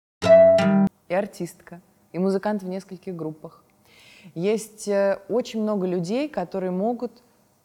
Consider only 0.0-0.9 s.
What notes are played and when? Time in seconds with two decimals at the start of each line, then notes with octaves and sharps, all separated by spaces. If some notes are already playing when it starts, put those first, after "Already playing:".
0.22 F#2 A#4 E5
0.58 D#3 G3